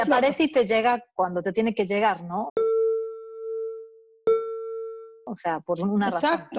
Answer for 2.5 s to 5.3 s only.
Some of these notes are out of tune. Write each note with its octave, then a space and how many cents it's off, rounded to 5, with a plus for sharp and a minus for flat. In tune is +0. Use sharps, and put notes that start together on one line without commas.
A4 +30
A4 +40